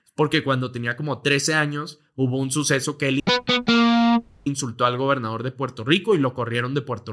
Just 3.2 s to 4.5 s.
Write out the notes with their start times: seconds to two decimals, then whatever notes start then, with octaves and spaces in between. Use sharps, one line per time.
3.29 B3
3.49 B3
3.69 A#3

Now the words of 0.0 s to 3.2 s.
porque cuando tenía como 13 años hubo un suceso que él